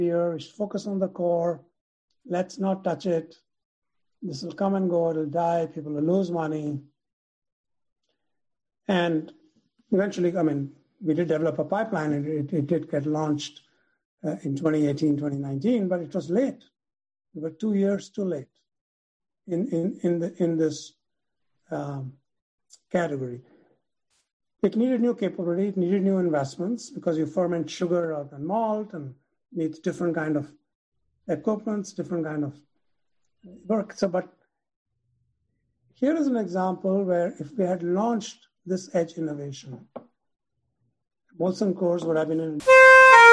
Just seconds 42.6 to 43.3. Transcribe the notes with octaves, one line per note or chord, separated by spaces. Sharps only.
C5
A#4